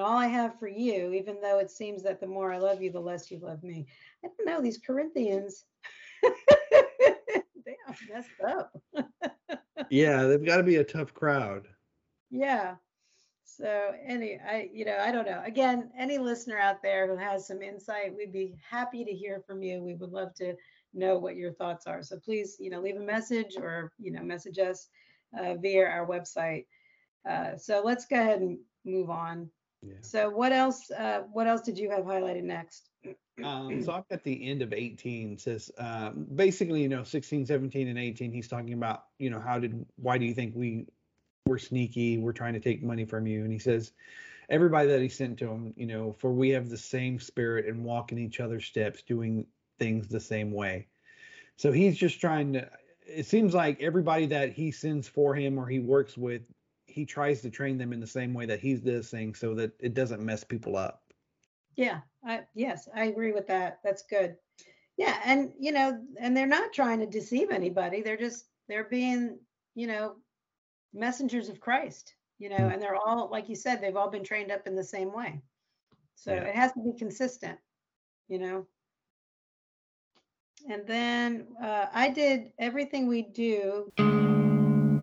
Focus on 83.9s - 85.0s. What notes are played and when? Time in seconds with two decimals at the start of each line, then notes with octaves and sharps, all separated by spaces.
83.99 D2 G#3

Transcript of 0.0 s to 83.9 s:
all I have for you, even though it seems that the more I love you, the less you love me. I don't know, these Corinthians, they are messed up. Yeah, they've got to be a tough crowd. Yeah. So any I you know, I don't know. Again, any listener out there who has some insight, we'd be happy to hear from you. We would love to know what your thoughts are. So please, you know, leave a message or, you know, message us uh, via our website. Uh, so let's go ahead and move on. Yeah. So what else uh, what else did you have highlighted next? Um, so I'm at the end of 18 says um, basically, you know, 16, 17, and 18. He's talking about, you know, how did, why do you think we were sneaky? We're trying to take money from you. And he says, everybody that he sent to him, you know, for we have the same spirit and walk in each other's steps, doing things the same way. So he's just trying to, it seems like everybody that he sends for him or he works with, he tries to train them in the same way that he's does things so that it doesn't mess people up. Yeah, I yes, I agree with that. That's good. Yeah, and you know, and they're not trying to deceive anybody. They're just they're being, you know, messengers of Christ, you know, and they're all like you said, they've all been trained up in the same way. So Yeah. it has to be consistent, you know. And then uh, I did everything we do,